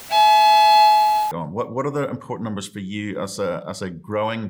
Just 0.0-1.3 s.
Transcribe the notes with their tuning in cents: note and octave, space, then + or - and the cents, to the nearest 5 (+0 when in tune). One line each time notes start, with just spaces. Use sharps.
E5 +15 G#5 +40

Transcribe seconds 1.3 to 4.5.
on? What what are the important numbers for you as a as a growing